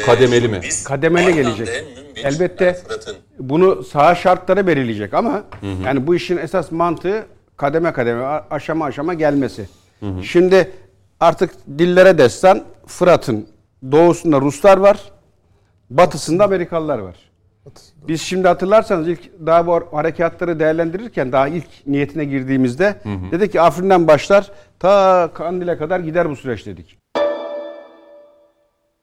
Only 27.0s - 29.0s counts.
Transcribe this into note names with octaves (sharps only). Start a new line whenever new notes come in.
E4 D5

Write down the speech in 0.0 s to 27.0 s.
kademeli mi? Kademeli gelecek. Elbette bunu saha şartları belirleyecek ama yani bu işin esas mantığı kademe kademe, aşama aşama gelmesi. Şimdi artık dillere destan Fırat'ın doğusunda Ruslar var, batısında Amerikalılar var. Biz şimdi hatırlarsanız ilk daha bu harekatları değerlendirirken daha ilk niyetine girdiğimizde dedik ki Afrin'den başlar ta Kandil'e kadar gider bu süreç dedik.